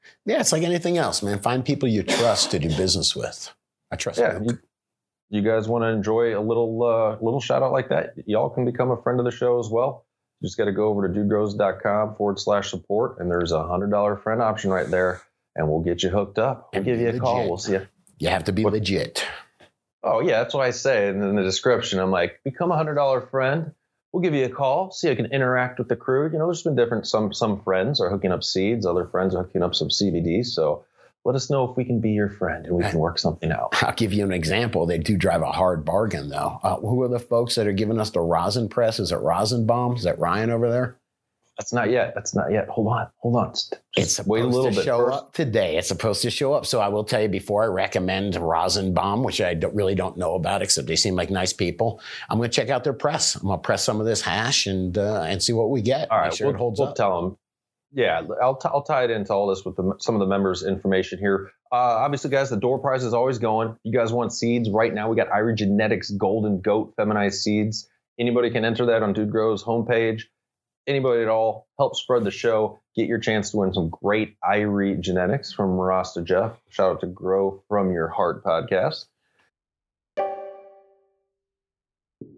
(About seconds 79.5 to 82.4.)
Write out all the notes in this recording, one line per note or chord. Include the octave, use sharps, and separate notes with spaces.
G4 C#5 D5